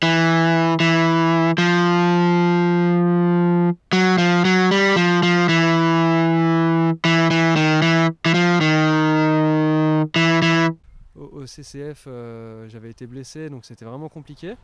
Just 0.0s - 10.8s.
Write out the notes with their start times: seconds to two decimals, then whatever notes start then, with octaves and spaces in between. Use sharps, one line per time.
0.03 E3
0.80 E3
1.58 F3
3.93 F#3
4.18 F3
4.45 F#3
4.71 G3
4.96 F3
5.23 F3
5.49 E3
7.05 E3
7.31 E3
7.56 D#3
7.82 E3
8.26 E3
8.34 F3
8.61 D#3
10.16 E3
10.42 E3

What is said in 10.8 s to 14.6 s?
au, au CCF, euh, j'avais été blessé, donc c'était vraiment compliqué.